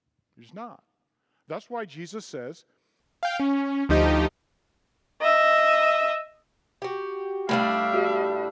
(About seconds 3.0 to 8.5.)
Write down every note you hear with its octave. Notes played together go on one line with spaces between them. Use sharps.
F5 G5
C#4
D2 F3 D#4 G4 D#5
D#5 E5
F#4 G4
A2 G3 A3 D4 E5 F5
F#4 G4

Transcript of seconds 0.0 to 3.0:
You're just not. That's why Jesus says,